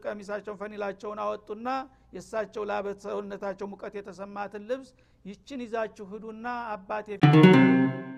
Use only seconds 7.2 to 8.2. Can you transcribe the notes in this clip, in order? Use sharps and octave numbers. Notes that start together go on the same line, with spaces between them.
D3
D#3
F#3
C3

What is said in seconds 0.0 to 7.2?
ቀሚሳቸውን ፈኒላቸውን አወጡና የእሳቸው ላበት ሰውነታቸው ሙቀት የተሰማትን ልብስ ይችን ይዛችሁ ህዱና አባቴ